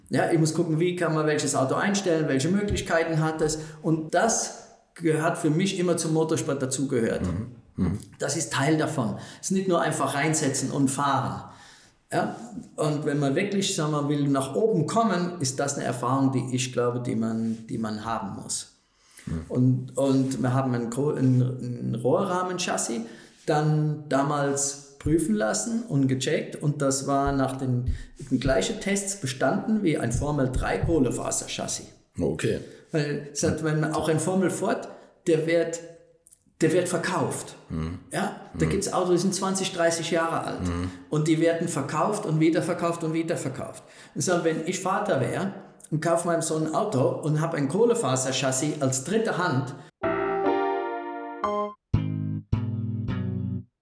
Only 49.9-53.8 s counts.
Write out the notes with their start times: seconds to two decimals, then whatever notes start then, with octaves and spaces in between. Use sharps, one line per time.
50.03 A#1 E4 G4
50.44 D4 F4 A#4
51.44 G#3 C6
51.93 G#2 D#3 C4
52.52 G#2 B2
53.08 G2 B2 F#3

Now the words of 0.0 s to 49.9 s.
Ja, ich muss gucken, wie kann man welches Auto einstellen, welche Möglichkeiten hat es. Und das gehört für mich immer zum Motorsport dazugehört. Mhm. Mhm. Das ist Teil davon. Es ist nicht nur einfach reinsetzen und fahren. Ja? Und wenn man wirklich, sagen wir, will nach oben kommen, ist das eine Erfahrung, die ich glaube, die man, die man haben muss. Mhm. Und, und wir haben ein, ein, ein Rohrrahmen-Chassis dann damals prüfen lassen und gecheckt und das war nach den, den gleichen Tests bestanden wie ein Formel 3 Kohlefaser-Chassis. Okay. Weil, wenn auch ein Formel Ford, der wird der wird verkauft. Mhm. Ja, da mhm. gibt es Autos, die sind 20, 30 Jahre alt. Mhm. Und die werden verkauft und wieder verkauft und wieder verkauft. Und so, wenn ich Vater wäre und kaufe meinem Sohn ein Auto und habe ein Kohlefaserchassis als dritte Hand